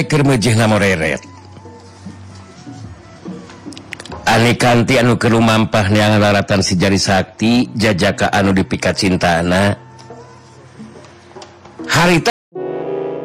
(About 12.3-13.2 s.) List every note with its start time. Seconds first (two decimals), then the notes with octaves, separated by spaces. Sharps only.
12.54 D#2 C#3 E3 F#4
12.84 G4